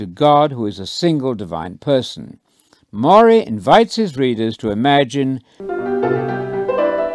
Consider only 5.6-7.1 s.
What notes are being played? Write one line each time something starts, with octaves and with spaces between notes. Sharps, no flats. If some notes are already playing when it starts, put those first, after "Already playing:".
Already playing: G3
F4
B2
G4
C3 F4 A4
G4
G3 G4
G3 G4
C5
E4 B4 D5
E5